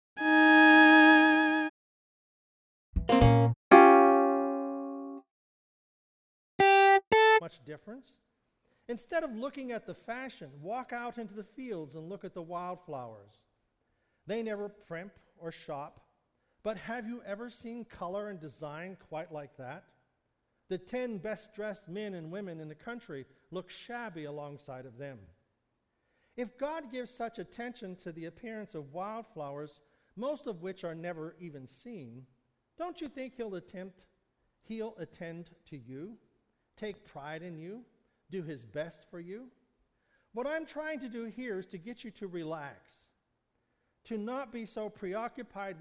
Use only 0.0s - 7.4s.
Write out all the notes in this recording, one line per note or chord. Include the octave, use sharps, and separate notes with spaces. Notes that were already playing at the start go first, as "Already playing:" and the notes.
D#4 G#5
E3
A#3 C4
A#2 A#3 C4 C#4
C#4 F4 G4
G4
A4